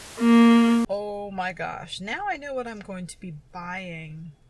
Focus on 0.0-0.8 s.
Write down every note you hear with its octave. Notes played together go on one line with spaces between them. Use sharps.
A#3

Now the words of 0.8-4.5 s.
Oh my gosh. Now I know what I'm going to be buying